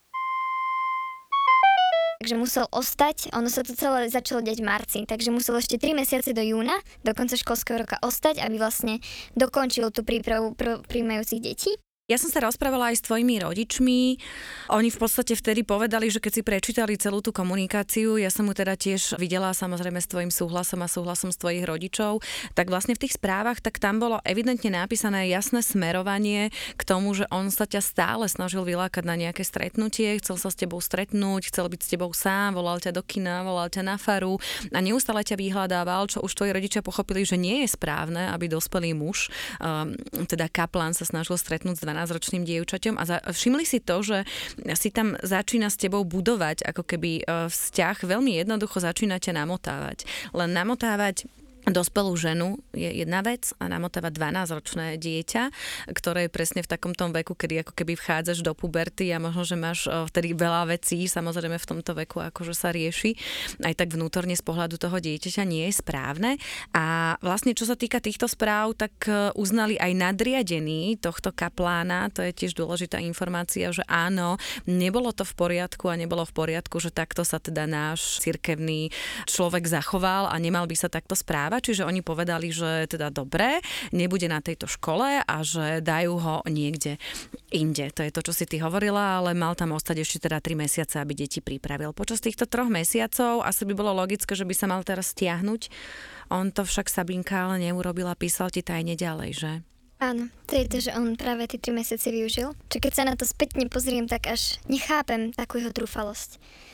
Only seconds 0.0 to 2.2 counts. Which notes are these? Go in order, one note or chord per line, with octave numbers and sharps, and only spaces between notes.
C6
C#6
C6
G5
F#5
E5